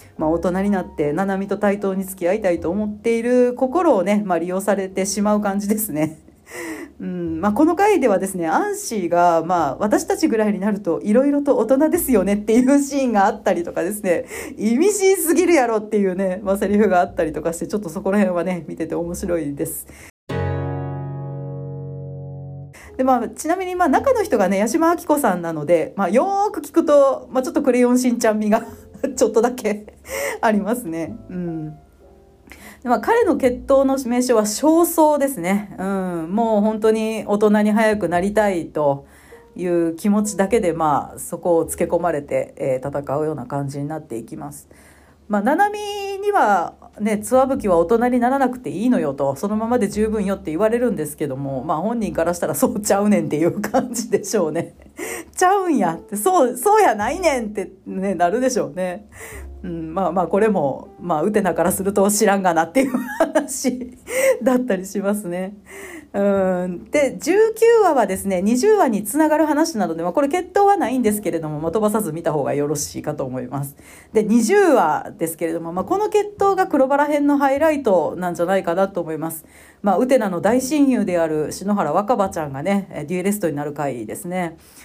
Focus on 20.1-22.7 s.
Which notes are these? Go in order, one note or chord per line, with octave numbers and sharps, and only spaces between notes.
F#2 C#3 F#3 C#4 F4 D#5